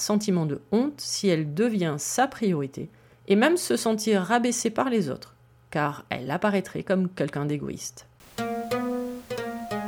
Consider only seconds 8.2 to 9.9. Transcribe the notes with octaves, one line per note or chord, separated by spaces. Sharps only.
A#3
B3
B3
A#3
G#3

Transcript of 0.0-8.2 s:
sentiment de honte si elle devient sa priorité, et même se sentir rabaissée par les autres, car elle apparaîtrait comme quelqu'un d'égoïste.